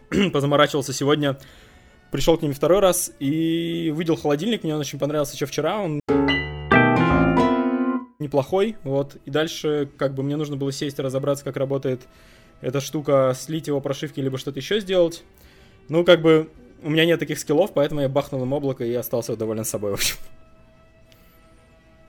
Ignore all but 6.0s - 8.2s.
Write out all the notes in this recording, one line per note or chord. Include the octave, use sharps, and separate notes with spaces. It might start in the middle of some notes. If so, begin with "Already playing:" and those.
D2 C#4 G#4 A4
B6 F7 F#7
B2 D#3 A3 G4 E5 G5
E3 C4 F4
A1
B3 A#4 E5 B5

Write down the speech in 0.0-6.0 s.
позаморачивался сегодня, пришел к ним второй раз и увидел холодильник, мне он очень понравился еще вчера, он